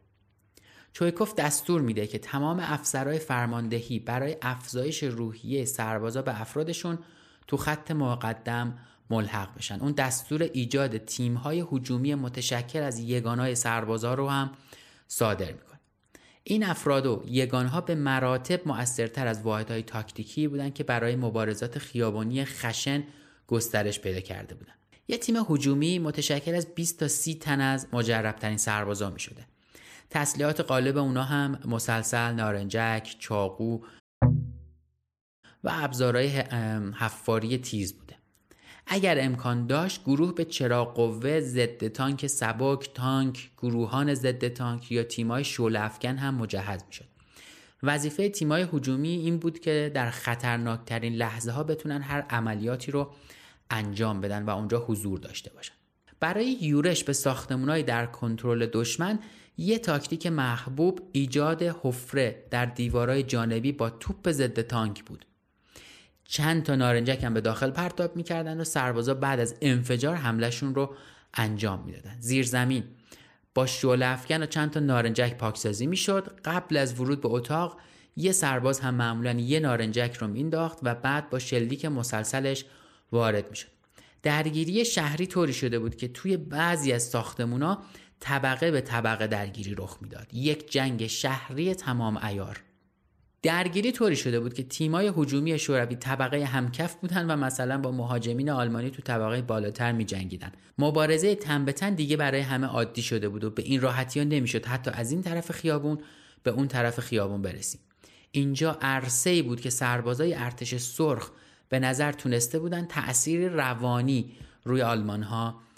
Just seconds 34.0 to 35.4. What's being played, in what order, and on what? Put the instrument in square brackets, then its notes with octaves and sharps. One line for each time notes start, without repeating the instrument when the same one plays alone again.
[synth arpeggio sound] D#2 B2